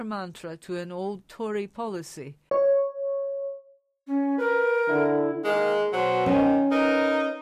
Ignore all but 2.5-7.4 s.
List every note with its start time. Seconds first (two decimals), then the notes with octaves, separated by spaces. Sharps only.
2.51 C#5
4.07 C#4
4.38 A#4 B4
4.89 D3 E4
5.44 D#3 G#3 A#3
5.93 B2 F#3 C5
6.26 D#3 C#4
6.71 D#4 A#4 B4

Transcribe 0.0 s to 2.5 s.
mantra to an old Tory policy,